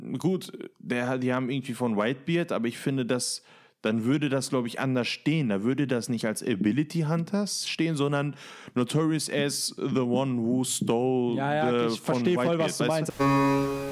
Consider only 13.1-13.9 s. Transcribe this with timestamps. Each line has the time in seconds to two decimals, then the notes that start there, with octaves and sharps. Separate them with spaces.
13.20 C#3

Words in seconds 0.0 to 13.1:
Gut, der, die haben irgendwie von Whitebeard, aber ich finde, dass dann würde das, glaube ich, anders stehen. Da würde das nicht als Ability Hunters stehen, sondern Notorious as the one who stole Ja, ja, the, ich verstehe voll, was du meinst.